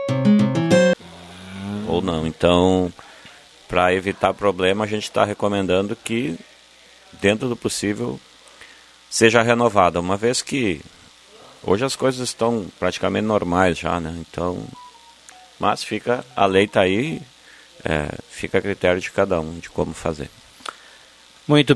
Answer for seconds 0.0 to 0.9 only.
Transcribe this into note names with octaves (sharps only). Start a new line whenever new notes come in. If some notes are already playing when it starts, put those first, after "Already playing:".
Already playing: C#5
C3
G#3
C3
E3
F#3 C5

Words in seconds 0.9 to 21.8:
hum. ou não. Então, para evitar problema, a gente está recomendando que, dentro do possível, seja renovada, uma vez que hoje as coisas estão praticamente normais já, né? Então, mas fica a lei está aí, é, fica a critério de cada um de como fazer. Muito